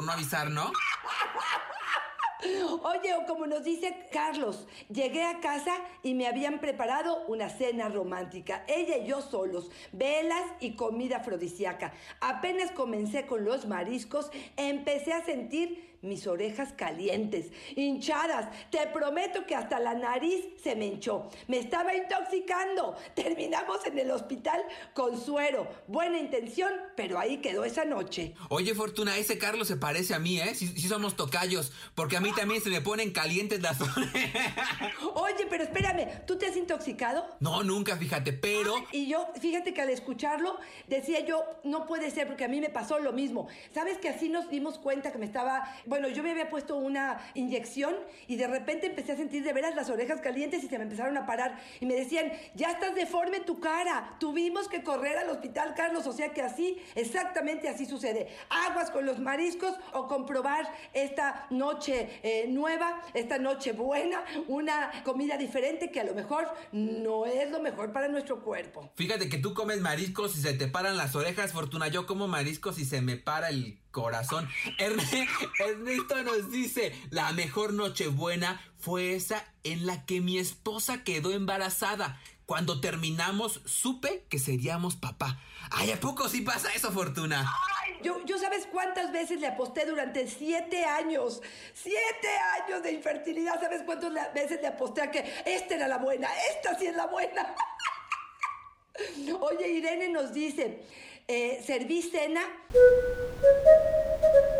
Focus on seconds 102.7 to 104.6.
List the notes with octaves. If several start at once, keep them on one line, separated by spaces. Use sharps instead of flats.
B4
C#5
D#5
D#5
C#5